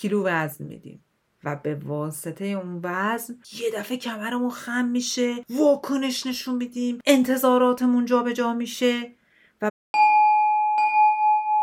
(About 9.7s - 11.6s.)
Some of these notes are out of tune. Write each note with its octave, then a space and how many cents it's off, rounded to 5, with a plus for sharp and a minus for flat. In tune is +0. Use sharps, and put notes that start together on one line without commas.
G#5 +35
G#5 +45